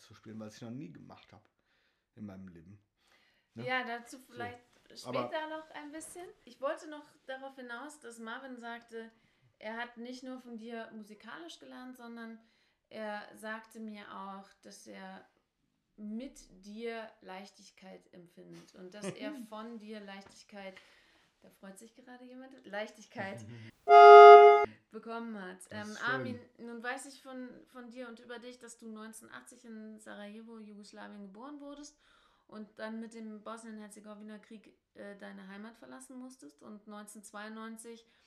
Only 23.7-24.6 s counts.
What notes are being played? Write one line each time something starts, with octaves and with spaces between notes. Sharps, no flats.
G#4 F5